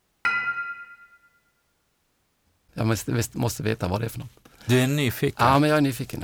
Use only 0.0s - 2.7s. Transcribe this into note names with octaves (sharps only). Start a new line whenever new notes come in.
F6 B6 D#7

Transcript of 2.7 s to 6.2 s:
Jag måste, måste veta vad det är för något. Du är nyfiken? Ja, men jag är nyfiken.